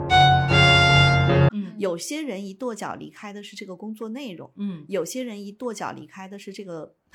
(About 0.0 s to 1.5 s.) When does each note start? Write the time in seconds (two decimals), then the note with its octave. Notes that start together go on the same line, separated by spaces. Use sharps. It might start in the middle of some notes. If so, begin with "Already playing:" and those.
Already playing: F#1 F2 C#3 F3
0.10 F#1 F#5
0.49 F2 C#3 F3 F5
0.89 F#1
1.28 C#3 F3